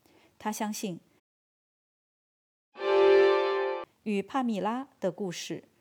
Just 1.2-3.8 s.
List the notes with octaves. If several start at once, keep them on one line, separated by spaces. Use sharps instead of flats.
F4 G4 A4 C5 D5 G#5